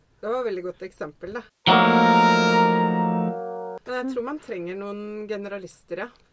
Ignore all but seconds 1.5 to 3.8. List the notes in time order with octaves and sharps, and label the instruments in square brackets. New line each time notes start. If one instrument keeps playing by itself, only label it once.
[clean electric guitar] F3 A3 D#4 [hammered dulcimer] F#3 A#3 [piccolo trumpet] A#4 [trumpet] A#5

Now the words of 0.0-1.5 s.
Det var et veldig godt eksempel, da.